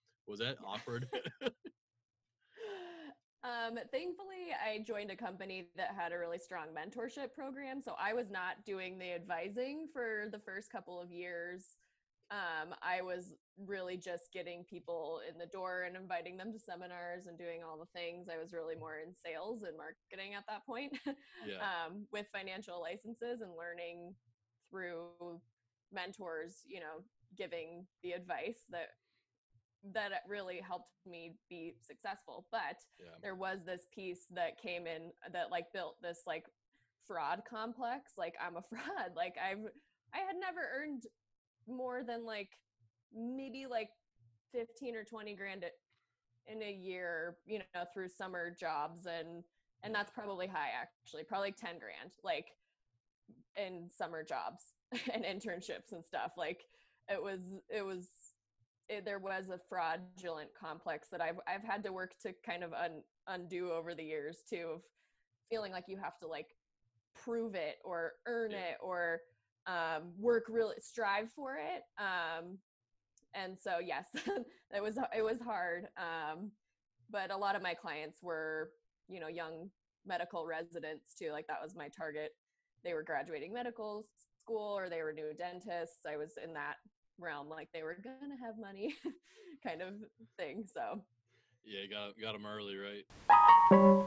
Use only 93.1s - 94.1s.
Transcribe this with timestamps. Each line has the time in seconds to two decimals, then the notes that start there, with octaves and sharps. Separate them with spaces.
93.30 G#5 A#5 B5 D#6
93.48 A#5 C#6
93.71 G3 C#5 B5